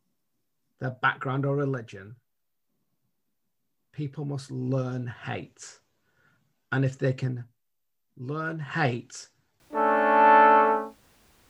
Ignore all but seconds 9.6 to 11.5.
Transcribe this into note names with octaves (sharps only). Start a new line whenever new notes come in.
A3 C#4 D4 A4